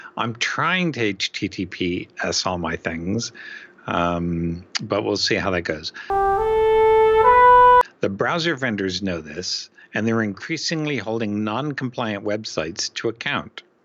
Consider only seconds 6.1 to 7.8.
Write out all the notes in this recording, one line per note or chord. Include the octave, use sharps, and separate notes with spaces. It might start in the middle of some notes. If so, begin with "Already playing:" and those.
Already playing: G4
A4
B4